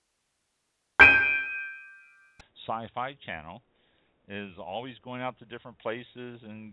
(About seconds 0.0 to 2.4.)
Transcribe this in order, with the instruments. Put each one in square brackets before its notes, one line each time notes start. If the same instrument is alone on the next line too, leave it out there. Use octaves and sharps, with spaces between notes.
[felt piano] G6 D7 D#7